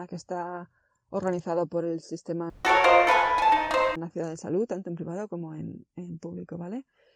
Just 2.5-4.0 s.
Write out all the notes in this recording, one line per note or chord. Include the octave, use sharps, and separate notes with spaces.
F#4 A4 A#4 C#5
F4 A#4 C5 D#5
A4 B4 F5 G#5
G#5 A5
D#4
D#4 C5